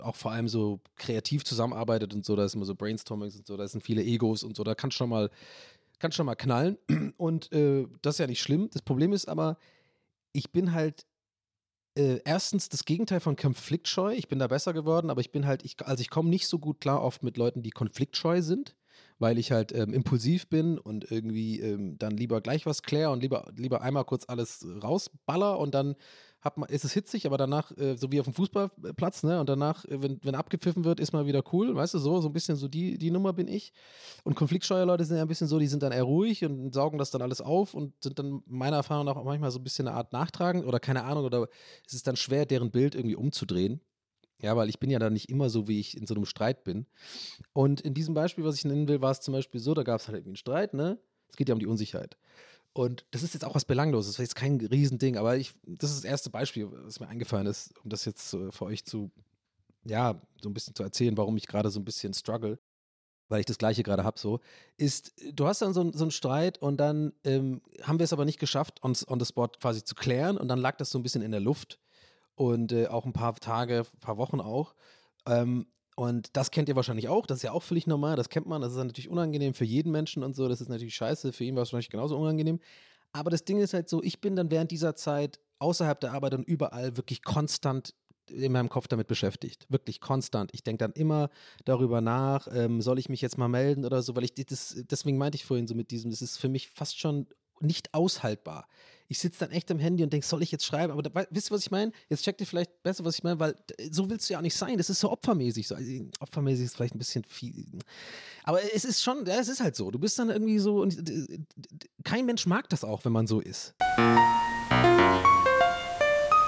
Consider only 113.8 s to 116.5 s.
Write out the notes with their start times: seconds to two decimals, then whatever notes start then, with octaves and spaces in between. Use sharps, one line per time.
113.81 F#5
113.98 A#2
114.17 A#5
114.71 B1
114.84 F4
114.98 F#2
115.25 C#6
115.46 C5
115.61 F5
116.01 D5
116.32 D#6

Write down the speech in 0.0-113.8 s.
auch vor allem so kreativ zusammenarbeitet und so, da ist immer so Brainstormings und so, da sind viele Egos und so, da kann schon mal, kann schon mal knallen. Und äh, das ist ja nicht schlimm. Das Problem ist aber, ich bin halt äh, erstens das Gegenteil von konfliktscheu. Ich bin da besser geworden, aber ich bin halt, ich, also ich komme nicht so gut klar oft mit Leuten, die konfliktscheu sind, weil ich halt ähm, impulsiv bin und irgendwie ähm, dann lieber gleich was klär und lieber, lieber einmal kurz alles rausballer und dann hat man, ist es hitzig, aber danach, äh, so wie auf dem Fußballplatz, ne? Und danach, äh, wenn, wenn abgepfiffen wird, ist mal wieder cool, weißt du, so, so ein bisschen so die, die Nummer bin ich. Und Konfliktsteuerleute sind ja ein bisschen so, die sind dann eher ruhig und saugen das dann alles auf und sind dann meiner Erfahrung nach auch manchmal so ein bisschen eine Art nachtragend oder keine Ahnung, oder es ist dann schwer, deren Bild irgendwie umzudrehen. Ja, weil ich bin ja dann nicht immer so, wie ich in so einem Streit bin. Und in diesem Beispiel, was ich nennen will, war es zum Beispiel so, da gab es halt irgendwie einen Streit, ne? Es geht ja um die Unsicherheit. Und das ist jetzt auch was Belangloses, das ist jetzt kein Riesending, aber ich, das ist das erste Beispiel, was mir eingefallen ist, um das jetzt äh, für euch zu, ja, so ein bisschen zu erzählen, warum ich gerade so ein bisschen struggle, weil ich das Gleiche gerade habe, so, ist, du hast dann so, so einen Streit und dann ähm, haben wir es aber nicht geschafft, on, on the spot quasi zu klären und dann lag das so ein bisschen in der Luft und äh, auch ein paar Tage, ein paar Wochen auch. Ähm, und das kennt ihr wahrscheinlich auch, das ist ja auch völlig normal, das kennt man, das ist natürlich unangenehm für jeden Menschen und so, das ist natürlich scheiße, für ihn war es wahrscheinlich genauso unangenehm. Aber das Ding ist halt so, ich bin dann während dieser Zeit außerhalb der Arbeit und überall wirklich konstant in meinem Kopf damit beschäftigt. Wirklich konstant. Ich denke dann immer darüber nach, ähm, soll ich mich jetzt mal melden oder so, weil ich das, deswegen meinte ich vorhin so mit diesem, das ist für mich fast schon nicht aushaltbar. Ich sitze dann echt am Handy und denke, soll ich jetzt schreiben? Aber da, wisst ihr, was ich meine? Jetzt checkt ihr vielleicht besser, was ich meine, weil so willst du ja auch nicht sein. Das ist so opfermäßig. So. Also, opfermäßig ist vielleicht ein bisschen viel. Aber es ist schon, ja, es ist halt so. Du bist dann irgendwie so und kein Mensch mag das auch, wenn man so ist.